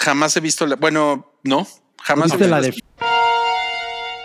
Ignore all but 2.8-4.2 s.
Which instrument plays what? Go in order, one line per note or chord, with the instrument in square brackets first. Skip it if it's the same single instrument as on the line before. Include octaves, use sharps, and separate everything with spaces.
[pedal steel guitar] A#4 [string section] F5 F#5